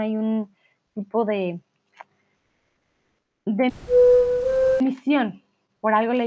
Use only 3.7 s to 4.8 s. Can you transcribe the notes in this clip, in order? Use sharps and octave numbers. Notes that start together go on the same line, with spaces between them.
B4
C5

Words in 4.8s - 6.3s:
misión, por algo le